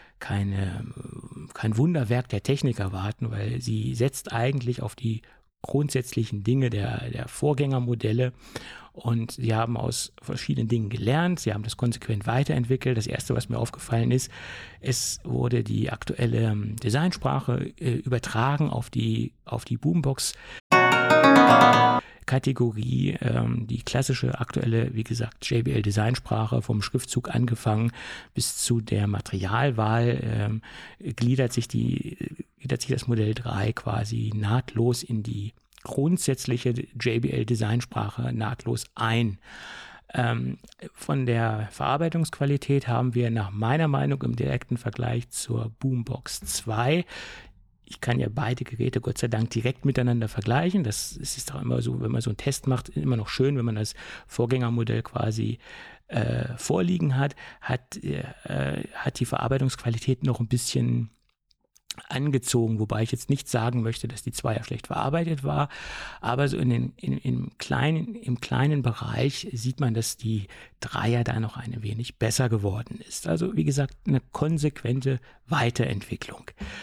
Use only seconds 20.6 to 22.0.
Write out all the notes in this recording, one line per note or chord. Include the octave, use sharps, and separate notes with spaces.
B2 F#3 F#4
A#4
D#4
C#4
B3
A#2 F#3 A#3
B3
B3